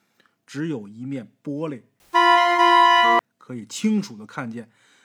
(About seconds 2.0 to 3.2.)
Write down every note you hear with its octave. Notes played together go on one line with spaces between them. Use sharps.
F4 B5
C6
F4 B5
A#3